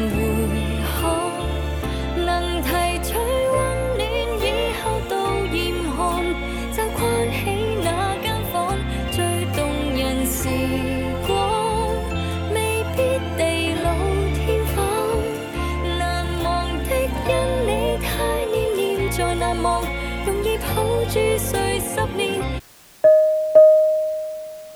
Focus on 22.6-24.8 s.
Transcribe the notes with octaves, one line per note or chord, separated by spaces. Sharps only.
D#5
D#5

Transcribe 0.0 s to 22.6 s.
珠碎十年，